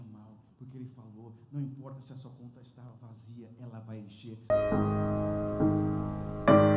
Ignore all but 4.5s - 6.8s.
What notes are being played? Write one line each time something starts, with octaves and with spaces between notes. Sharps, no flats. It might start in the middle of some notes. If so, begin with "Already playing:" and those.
Already playing: G#2 D#5
G#2 D#3
G#2 D#3
G#2 D#3 D5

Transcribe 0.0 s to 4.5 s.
mal, porque ele falou: não importa se a sua conta está vazia, ela vai encher,